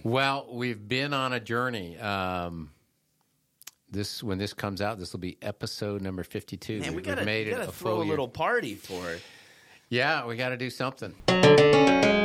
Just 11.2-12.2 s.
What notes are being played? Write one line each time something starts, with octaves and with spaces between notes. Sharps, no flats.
F#3
D3
D3
C#4
F#2
G#3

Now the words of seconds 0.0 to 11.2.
Well, we've been on a journey. Um, this when this comes out, this will be episode number fifty-two. Man, we We've gotta, made we gotta a throw full a little party for it. Yeah, we got to do something.